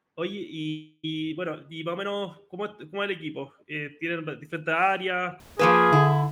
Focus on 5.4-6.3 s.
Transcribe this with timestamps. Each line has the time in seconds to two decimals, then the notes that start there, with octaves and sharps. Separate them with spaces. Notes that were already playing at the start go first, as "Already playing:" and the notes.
5.59 F3 A#3 G#4 B4
5.92 D3 E4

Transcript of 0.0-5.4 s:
Oye, y, bueno, y más o menos, ¿cómo, cómo es el equipo? Eh, ¿Tienen diferentes áreas?